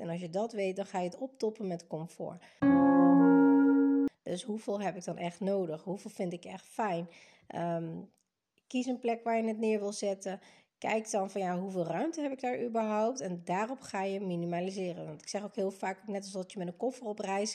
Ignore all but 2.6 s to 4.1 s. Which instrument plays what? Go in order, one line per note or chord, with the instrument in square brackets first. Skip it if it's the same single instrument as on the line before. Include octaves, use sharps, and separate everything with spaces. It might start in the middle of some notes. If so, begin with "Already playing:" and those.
[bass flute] F3 [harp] C#4
[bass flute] A#4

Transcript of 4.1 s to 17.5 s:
Dus hoeveel heb ik dan echt nodig? Hoeveel vind ik echt fijn? Um, kies een plek waar je het neer wil zetten. Kijk dan van ja, hoeveel ruimte heb ik daar überhaupt? En daarop ga je minimaliseren. Want ik zeg ook heel vaak, net als dat je met een koffer op reis